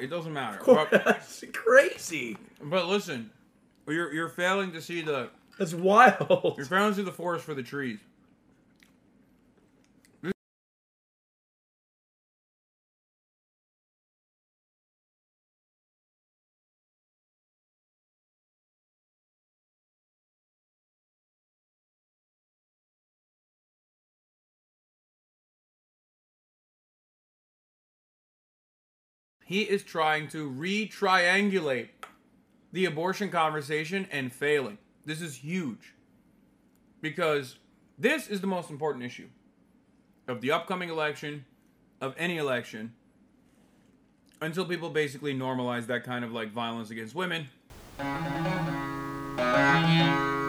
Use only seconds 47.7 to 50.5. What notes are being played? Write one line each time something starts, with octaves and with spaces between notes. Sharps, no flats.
C#3
E3
C#3
E3
F#3
E3
C#3
B2
C#3
E3
E3
C#3